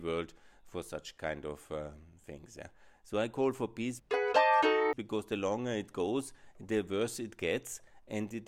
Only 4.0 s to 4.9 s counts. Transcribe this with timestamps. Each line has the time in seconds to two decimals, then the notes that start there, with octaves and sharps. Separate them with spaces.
4.11 G#4 B4 F#5
4.34 C5 D#5 A5 D6
4.62 D#4 F#4 A4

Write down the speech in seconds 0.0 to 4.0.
world for such kind of uh, things. Yeah. So I call for peace